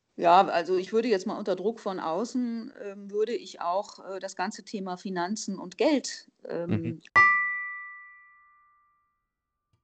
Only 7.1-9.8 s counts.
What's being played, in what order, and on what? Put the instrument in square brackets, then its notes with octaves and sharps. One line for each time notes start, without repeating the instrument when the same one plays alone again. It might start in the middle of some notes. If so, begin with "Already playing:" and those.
[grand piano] D6 [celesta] B6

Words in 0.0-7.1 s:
Ja, also ich würde jetzt mal unter Druck von außen, ähm, würde ich auch äh, das ganze Thema Finanzen und Geld ähm, mhm.